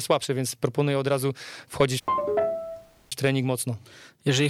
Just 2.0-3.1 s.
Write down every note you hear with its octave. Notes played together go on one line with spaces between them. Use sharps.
C6
D5
G#4
E5